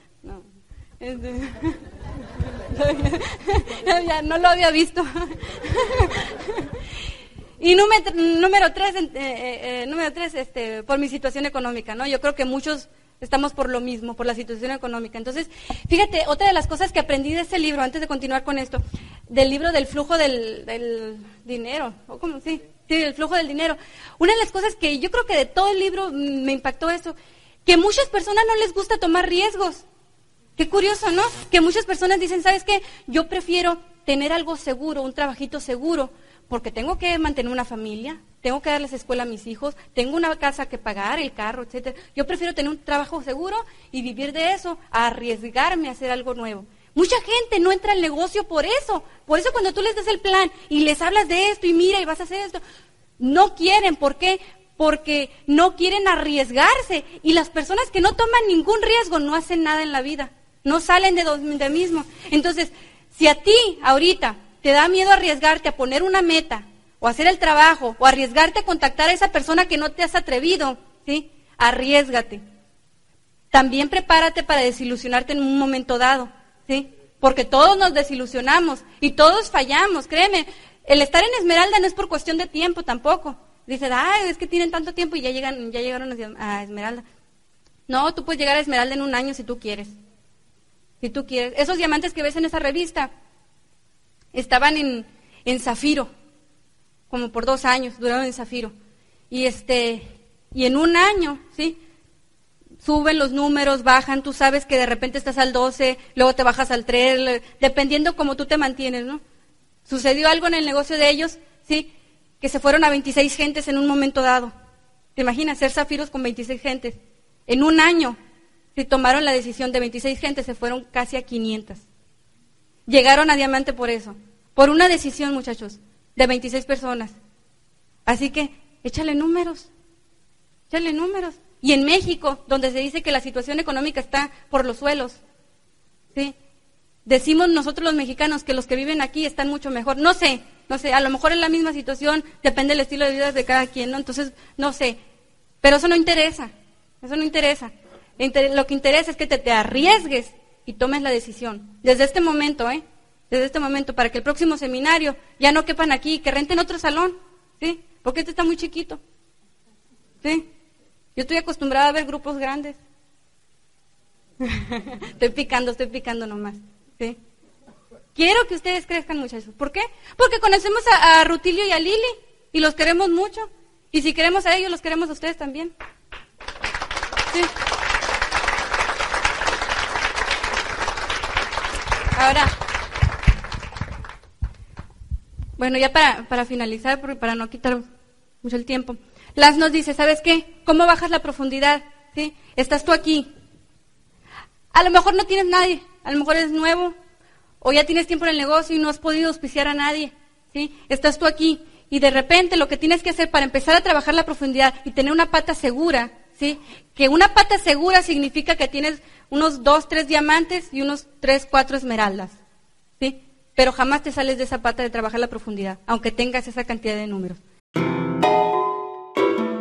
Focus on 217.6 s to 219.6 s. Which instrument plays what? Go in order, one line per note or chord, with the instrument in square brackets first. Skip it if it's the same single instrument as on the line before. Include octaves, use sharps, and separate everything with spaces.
[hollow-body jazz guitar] F2 C3 E3
[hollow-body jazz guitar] G#4 D#5 B5 [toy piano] F#5 A5
[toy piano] F#4
[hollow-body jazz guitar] E4 G4 C#5 [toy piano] F4 B4
[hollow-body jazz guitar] A3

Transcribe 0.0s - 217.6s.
no. Ya no lo había visto. y número, número tres, eh, eh, número tres este, por mi situación económica, ¿no? Yo creo que muchos estamos por lo mismo, por la situación económica. Entonces, fíjate, otra de las cosas que aprendí de ese libro, antes de continuar con esto, del libro del flujo del, dinero, o como sí, sí, el flujo del dinero. Una de las cosas que yo creo que de todo el libro me impactó esto, que muchas personas no les gusta tomar riesgos. Qué curioso, ¿no? Que muchas personas dicen, ¿sabes qué? Yo prefiero tener algo seguro, un trabajito seguro, porque tengo que mantener una familia, tengo que darles escuela a mis hijos, tengo una casa que pagar, el carro, etcétera. Yo prefiero tener un trabajo seguro y vivir de eso, a arriesgarme a hacer algo nuevo. Mucha gente no entra al negocio por eso. Por eso cuando tú les das el plan y les hablas de esto y mira y vas a hacer esto, no quieren. ¿Por qué? Porque no quieren arriesgarse. Y las personas que no toman ningún riesgo no hacen nada en la vida. No salen de donde mismo. Entonces, si a ti ahorita te da miedo arriesgarte a poner una meta, o hacer el trabajo, o arriesgarte a contactar a esa persona que no te has atrevido, ¿sí? Arriesgate. También prepárate para desilusionarte en un momento dado, ¿sí? Porque todos nos desilusionamos y todos fallamos, créeme. El estar en Esmeralda no es por cuestión de tiempo tampoco. Dice, ay, es que tienen tanto tiempo y ya llegan, ya llegaron a Esmeralda. No, tú puedes llegar a Esmeralda en un año si tú quieres. Si tú quieres. Esos diamantes que ves en esa revista estaban en, en zafiro como por dos años, duraron en Zafiro. Y este, y en un año, ¿sí? Suben los números, bajan, tú sabes que de repente estás al 12, luego te bajas al 3, dependiendo cómo tú te mantienes, ¿no? Sucedió algo en el negocio de ellos, ¿sí? Que se fueron a 26 gentes en un momento dado. ¿Te imaginas ser zafiros con 26 gentes? En un año, si tomaron la decisión de 26 gentes, se fueron casi a 500. Llegaron a diamante por eso. Por una decisión, muchachos de 26 personas. Así que échale números, échale números. Y en México, donde se dice que la situación económica está por los suelos, ¿sí? Decimos nosotros los mexicanos que los que viven aquí están mucho mejor. No sé, no sé, a lo mejor es la misma situación, depende del estilo de vida de cada quien, ¿no? Entonces, no sé. Pero eso no interesa, eso no interesa. Lo que interesa es que te, te arriesgues y tomes la decisión. Desde este momento, ¿eh? Desde este momento para que el próximo seminario ya no quepan aquí, que renten otro salón, ¿sí? Porque este está muy chiquito, ¿sí? Yo estoy acostumbrada a ver grupos grandes. estoy picando, estoy picando nomás, ¿sí? Quiero que ustedes crezcan, muchachos. ¿Por qué? Porque conocemos a, Rutilio y a Lili y los queremos mucho. Y si queremos a ellos, los queremos a ustedes también. ¿Sí? Ahora, bueno, ya para, para finalizar, para no quitar mucho el tiempo. Las nos dice, ¿sabes qué? ¿Cómo bajas la profundidad? ¿Sí? Estás tú aquí. A lo mejor no tienes nadie, a lo mejor eres nuevo, o ya tienes tiempo en el negocio y no has podido auspiciar a nadie. ¿sí? Estás tú aquí y de repente lo que tienes que hacer para empezar a trabajar la profundidad y tener una pata segura, ¿sí? Que una pata segura significa que tienes unos dos, tres diamantes y unos tres, cuatro esmeraldas. Pero jamás te sales de esa pata de trabajar la profundidad, aunque tengas esa cantidad de números.